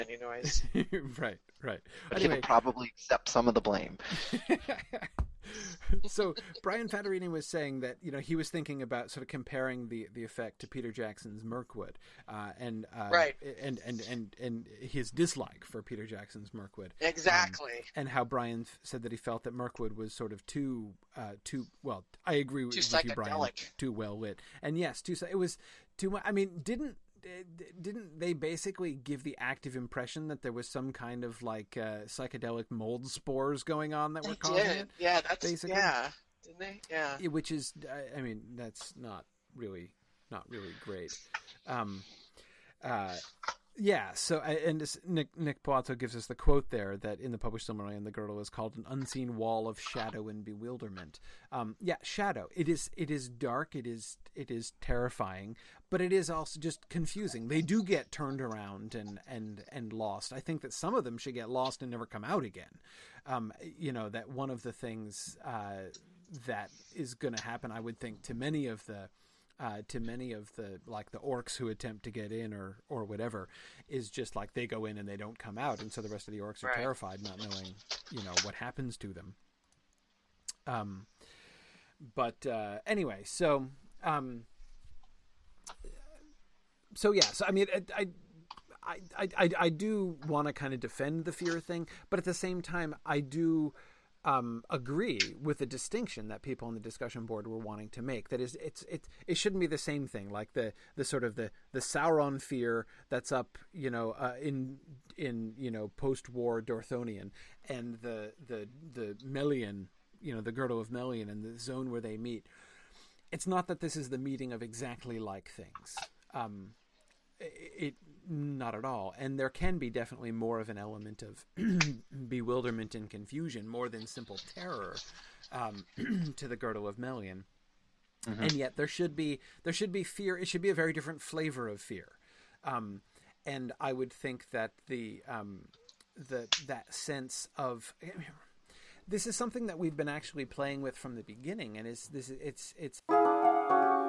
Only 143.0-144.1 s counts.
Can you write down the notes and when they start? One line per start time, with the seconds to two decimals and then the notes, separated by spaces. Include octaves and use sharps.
143.09 E4 G#4 F5
143.25 D4
143.42 F5 F#5
143.70 C#4 F#4
143.82 G4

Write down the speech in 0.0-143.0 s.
any noise. right, right. But anyway, he'll probably accept some of the blame. so Brian Fattorini was saying that you know he was thinking about sort of comparing the the effect to Peter Jackson's Mirkwood, uh, and uh, right, and, and and and his dislike for Peter Jackson's Mirkwood exactly, um, and how Brian said that he felt that Mirkwood was sort of too uh, too well. I agree with, with you, Brian. Too well lit, and yes, too. It was too much. I mean, didn't didn't they basically give the active impression that there was some kind of like uh, psychedelic mold spores going on that were causing did. it? Yeah, that's basically. Yeah, didn't they? Yeah. Which is, I mean, that's not really, not really great. Um, uh, yeah. So, and this, Nick Nick Poato gives us the quote there that in the published Silmarillion, the girdle is called an unseen wall of shadow and bewilderment. Um, yeah, shadow. It is. It is dark. It is. It is terrifying, but it is also just confusing. They do get turned around and and and lost. I think that some of them should get lost and never come out again. Um, you know that one of the things uh, that is going to happen, I would think, to many of the uh, to many of the like the orcs who attempt to get in or or whatever is just like they go in and they don't come out, and so the rest of the orcs are right. terrified, not knowing you know what happens to them. Um, but uh, anyway, so um, so yeah, so I mean, I, I I, I, I do want to kind of defend the fear thing, but at the same time, I do um, agree with the distinction that people on the discussion board were wanting to make. That is, it's it it shouldn't be the same thing. Like the the sort of the the Sauron fear that's up, you know, uh, in in you know post war Dorthonion, and the the the Melian, you know, the girdle of Melian and the zone where they meet. It's not that this is the meeting of exactly like things. Um, it not at all. And there can be definitely more of an element of bewilderment and confusion more than simple terror um, to the girdle of melian. Mm-hmm. and yet there should be there should be fear. It should be a very different flavor of fear. Um, and i would think that the um, the that sense of this is something that we've been actually playing with from the beginning, and it's this it's it's